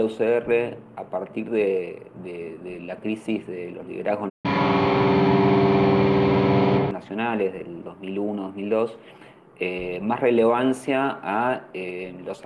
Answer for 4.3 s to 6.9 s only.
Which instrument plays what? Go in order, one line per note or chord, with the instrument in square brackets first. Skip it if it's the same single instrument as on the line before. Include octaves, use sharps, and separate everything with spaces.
[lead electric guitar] G2 C#3